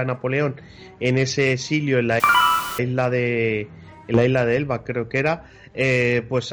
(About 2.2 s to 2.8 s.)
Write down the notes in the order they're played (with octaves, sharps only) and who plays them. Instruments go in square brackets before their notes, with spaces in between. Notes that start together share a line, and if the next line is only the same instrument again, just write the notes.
[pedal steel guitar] D6
F6
B5
E6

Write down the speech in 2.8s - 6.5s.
isla de, en la isla de Elba, creo que era, eh, pues